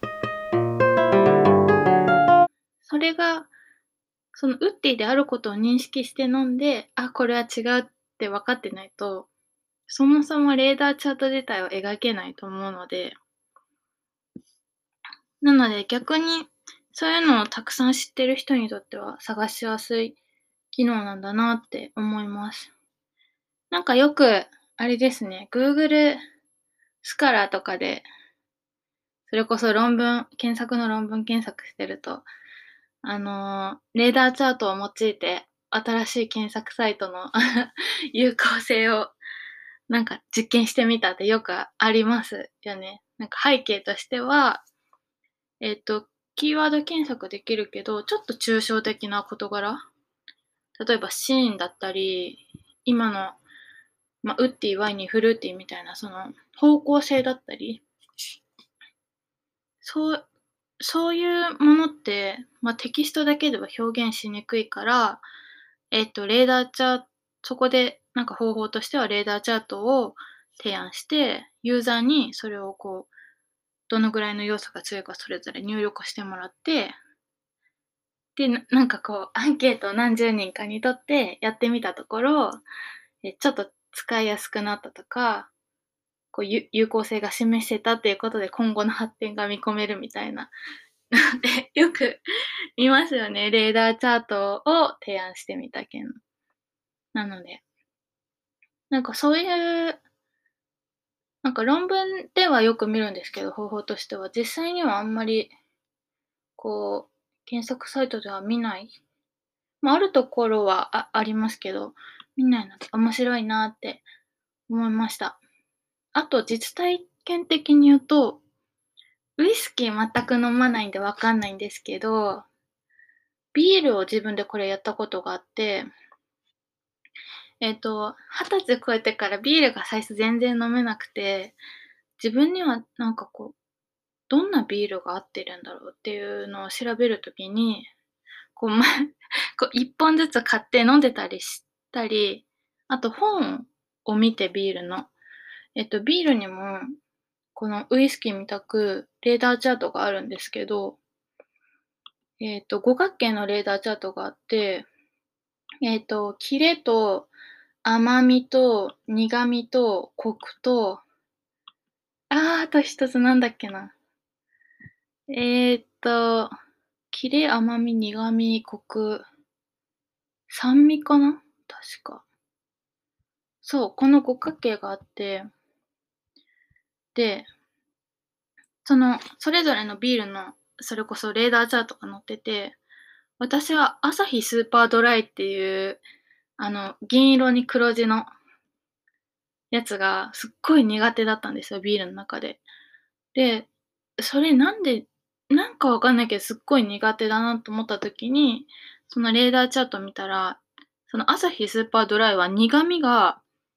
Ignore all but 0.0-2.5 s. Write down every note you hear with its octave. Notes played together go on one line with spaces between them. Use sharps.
D#5
D#5
A#2
C5
E4
G3
D3
G2
G#4
F#3
F5
F4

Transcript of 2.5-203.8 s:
それが、そのウッディであることを認識して飲んで、あ、これは違うって分かってないと、そもそもレーダーチャート自体を描けないと思うので、なので逆にそういうのをたくさん知ってる人にとっては探しやすい機能なんだなって思います。なんかよく、あれですね、Google スカラーとかで、それこそ論文、検索の論文検索してると、あの、レーダーチャートを用いて、新しい検索サイトの有効性をなんか実験してみたってよくありますよね。なんか背景としては、えっ、と、キーワード検索できるけど、ちょっと抽象的な事柄例えばシーンだったり、今の、まあ、ウッディ、ワイニー、フルーティーみたいなその方向性だったり、そうそういうものって、まあ、テキストだけでは表現しにくいから、えっと、レーダーチャート、そこでなんか方法としてはレーダーチャートを提案して、ユーザーにそれをこう、どのぐらいの要素が強いかそれぞれ入力してもらって、で、なんかこう、アンケートを何十人かにとってやってみたところ、ちょっと使いやすくなったとか、こう有効性が示せたっていうことで今後の発展が見込めるみたいな。でよく見ますよね。レーダーチャートを提案してみた件。なので、なんかそういう、なんか論文ではよく見るんですけど、方法としては、実際にはあんまり、こう、検索サイトでは見ない。まあ、あるところはあありますけど、見ないので面白いなって思いました。あと、実体験的に言うと、ウイスキー全く飲まないんでわかんないんですけど、ビールを自分でこれやったことがあって、えっ、ー、と、二十歳超えてからビールが最初全然飲めなくて、自分にはなんかこう、どんなビールが合ってるんだろうっていうのを調べるときに、こう、ま、こう一本ずつ買って飲んでたりしたり、あと本を見てビールの、えっと、ビールにも、このウイスキーみたく、レーダーチャートがあるんですけど、えっと、五角形のレーダーチャートがあって、えっと、キレと甘みと苦みとコクと、ああ、あと一つなんだっけな。え、っと、キレ、甘み、苦み、コク、酸味かな？確か。そう、この五角形があって、その、それぞれのビールの、それこそレーダーチャートが載ってて、私はアサヒスーパードライっていう、あの、銀色に黒字のやつがすっごい苦手だったんですよ、ビールの中で。で、それなんで、なんかわかんないけど、すっごい苦手だなと思った時に、そのレーダーチャート見たら、そのアサヒスーパードライは苦味が、